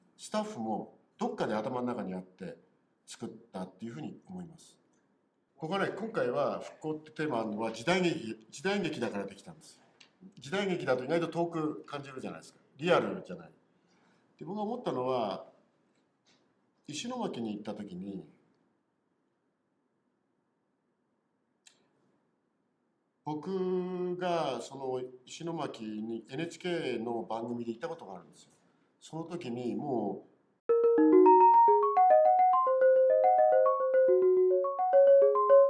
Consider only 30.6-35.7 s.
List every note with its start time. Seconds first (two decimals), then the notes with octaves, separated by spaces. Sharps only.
30.69 A#4
30.84 A#4
30.98 D#4
31.13 F#4
31.26 A#5
31.40 A#5
31.54 A#5
31.68 G#4
31.83 C#6
31.97 F#5
32.10 D#5
32.25 F#5
32.39 F#5
32.53 C6
32.67 C5
32.81 C5
32.96 C5
33.10 D#5
33.24 F#5
33.38 D#5
33.52 C5
33.66 C#6
33.80 C5
33.94 C5
34.08 F#4
34.22 F#4
34.37 F#4
34.51 C#5
34.64 C#6
34.79 F#5
34.93 C#5
35.07 C#5
35.22 G#4
35.35 C6
35.50 C#5